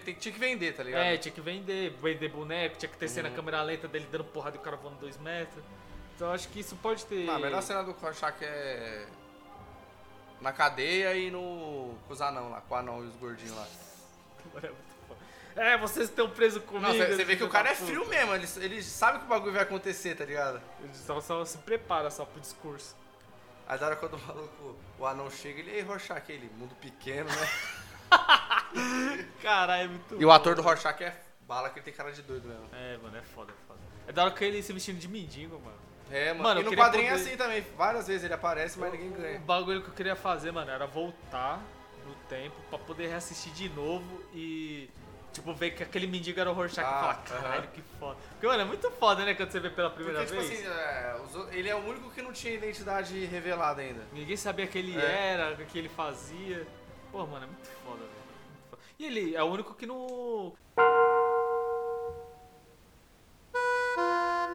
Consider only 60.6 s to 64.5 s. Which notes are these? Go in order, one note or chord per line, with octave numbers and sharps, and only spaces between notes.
A#4 F#5 C6 F6
B4
F4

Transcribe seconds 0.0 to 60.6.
Tem, tinha que vender, tá ligado? É, tinha que vender, vender boneco, tinha que ter cena Uhum. câmera lenta dele dando porrada e o cara voando dois metros. Então acho que isso pode ter. Não, a melhor cena do Rorschach é. Na cadeia e no. com os anão lá, com o anão e os gordinhos lá. É. É, vocês estão presos comigo. Não, você vê que o cara é puta. frio mesmo, ele, ele sabe que o bagulho vai acontecer, tá ligado? Ele só, só se prepara só pro discurso. Aí da hora quando o maluco, o anão chega, ele, ei, Rorschach, ele, mundo pequeno, né? Caralho, é muito E o ator do Rorschach é bala, que ele tem cara de doido mesmo. É, mano, é foda, é foda. É da hora que ele se vestindo de mendigo, mano. É, mano. Mano, e no quadrinho é poder- assim também, várias vezes ele aparece, mas ninguém O ganha. bagulho que eu queria fazer, mano, era voltar no tempo pra poder reassistir de novo e. Tipo, ver que aquele mendigo era o Rorschach e Ah, falar, aham. caralho, que foda. Porque, mano, é muito foda, né, quando você vê pela primeira Porque, tipo vez. assim, é, os ele é o único que não tinha identidade revelada ainda. Ninguém sabia quem ele É. era, o que ele fazia. Pô, mano, é muito foda, velho. E ele é o único que não.